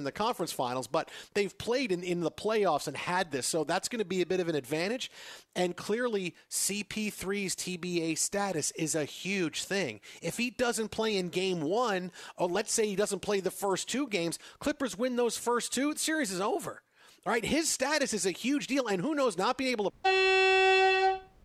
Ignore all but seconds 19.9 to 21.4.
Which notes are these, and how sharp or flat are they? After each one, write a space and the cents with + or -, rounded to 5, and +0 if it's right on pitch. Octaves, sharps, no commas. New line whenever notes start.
F#4 +45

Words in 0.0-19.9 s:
the conference finals, but they've played in, in the playoffs and had this. So that's going to be a bit of an advantage. And clearly, CP3's TBA status is a huge thing. If he doesn't play in game one, or let's say he doesn't play the first two games, Clippers win those first two, the series is over. All right, his status is a huge deal, and who knows, not being able to